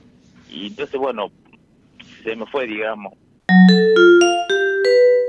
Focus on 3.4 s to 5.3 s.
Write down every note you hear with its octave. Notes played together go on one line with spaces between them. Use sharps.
F#3
A4
F4
F5
G4
B4